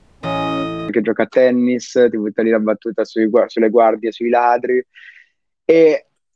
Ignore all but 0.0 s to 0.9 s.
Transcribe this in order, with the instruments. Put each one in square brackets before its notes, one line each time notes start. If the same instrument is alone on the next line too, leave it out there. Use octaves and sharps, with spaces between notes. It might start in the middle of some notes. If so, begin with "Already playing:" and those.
[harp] A1 [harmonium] C#4 [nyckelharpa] D#5